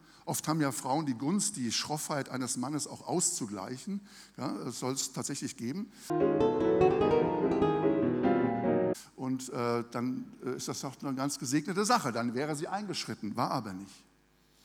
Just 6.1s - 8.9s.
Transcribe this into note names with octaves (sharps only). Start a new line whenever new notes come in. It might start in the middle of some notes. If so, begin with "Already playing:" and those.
Already playing: D#3 F4
G#3 C#4
B2 A4
F#3 B3 E4
D3 F#4
G4
G3 B3 D#4 G#4
A#4
F3
G#3 C4 E4
G4
D#3 G#4
G#3 C#4 E4
B2
G3 C4 F4
A#2
F#3 A#3 D#4